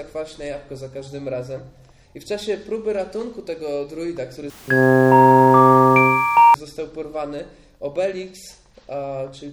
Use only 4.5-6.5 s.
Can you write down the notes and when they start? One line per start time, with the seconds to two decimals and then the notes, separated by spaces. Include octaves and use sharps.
4.70 C3 G#6
5.12 A#5
5.54 D6
5.96 D7
6.37 A#5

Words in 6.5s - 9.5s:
został porwany, Obelix, czyli